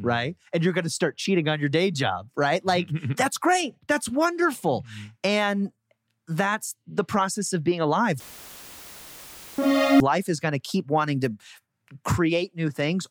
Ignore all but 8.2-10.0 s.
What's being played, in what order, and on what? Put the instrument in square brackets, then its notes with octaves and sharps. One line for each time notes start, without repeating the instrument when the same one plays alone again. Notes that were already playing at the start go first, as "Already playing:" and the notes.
[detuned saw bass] C#4 [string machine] D#5 F5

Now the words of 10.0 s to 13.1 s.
Life is going to keep wanting to create new things.